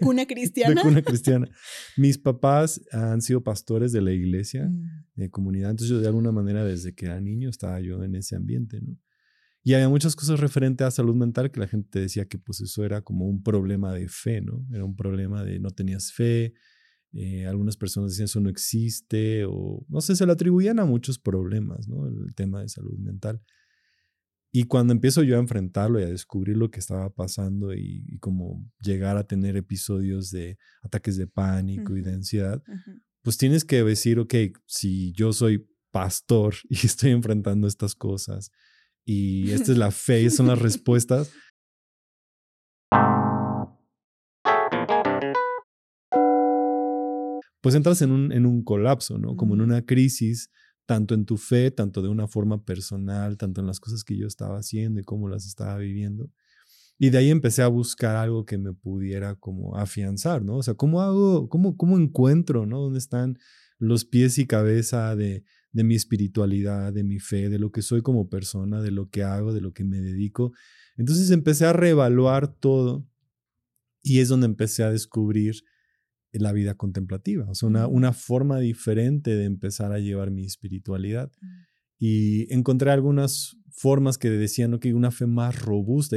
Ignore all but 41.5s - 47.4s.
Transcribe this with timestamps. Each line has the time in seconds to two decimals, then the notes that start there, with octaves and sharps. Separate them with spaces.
42.92 G#2 C3 A3
44.45 F#4 G#4 A4 C#5 E5 G5
44.72 E2 A#2 F3
44.89 G#3 A#3 G#5
45.05 G2 C3 D4
45.22 C#3
45.35 B4
46.12 D4 B4 F#5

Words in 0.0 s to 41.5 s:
cuna cristiana. de cuna cristiana. Mis papás han sido pastores de la iglesia, mm. de comunidad. Entonces, yo de alguna manera, desde que era niño, estaba yo en ese ambiente, ¿no? Y había muchas cosas referentes a salud mental que la gente decía que pues eso era como un problema de fe, ¿no? Era un problema de no tenías fe, eh, algunas personas decían eso no existe o no sé, se le atribuían a muchos problemas, ¿no? El tema de salud mental. Y cuando empiezo yo a enfrentarlo y a descubrir lo que estaba pasando y, como llegar a tener episodios de ataques de pánico y de ansiedad, pues tienes que decir, ok, si yo soy pastor y estoy enfrentando estas cosas y esta es la fe, son las respuestas,